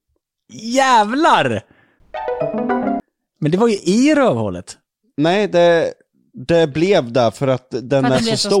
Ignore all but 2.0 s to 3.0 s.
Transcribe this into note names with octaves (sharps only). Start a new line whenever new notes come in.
D#5 F#5 G5 A5 A#5
B4
D3 D#3 D#5 E5 D#7
A3 B3
B3 G4 C5 F5 F#5 B5
G#3 B3 C#4 F5